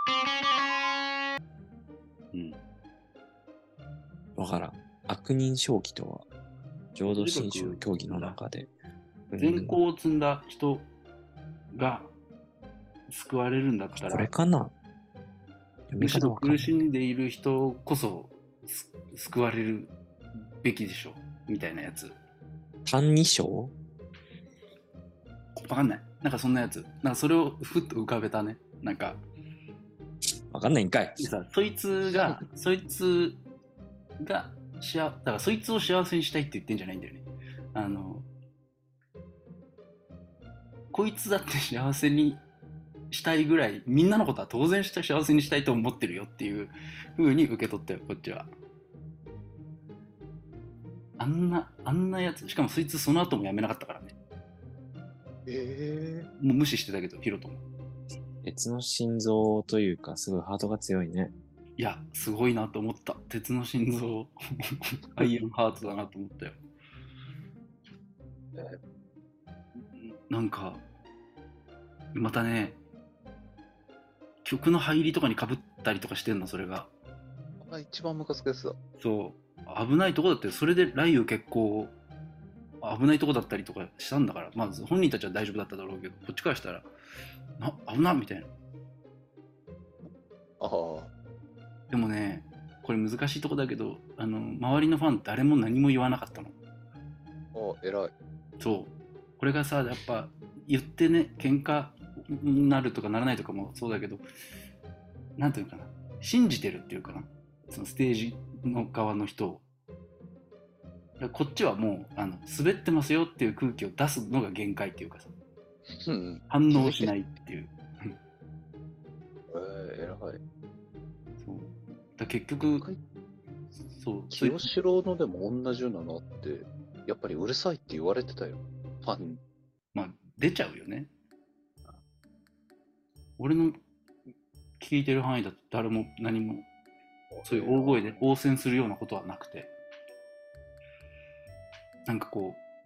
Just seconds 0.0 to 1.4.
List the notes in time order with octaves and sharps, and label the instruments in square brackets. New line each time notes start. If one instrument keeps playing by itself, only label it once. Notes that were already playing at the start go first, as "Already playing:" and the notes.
Already playing: [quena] D6
[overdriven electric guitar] C4
C#4
[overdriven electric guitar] C#4 [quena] D6
[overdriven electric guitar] C4
[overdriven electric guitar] C#4 [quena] C#6
[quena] C6
C6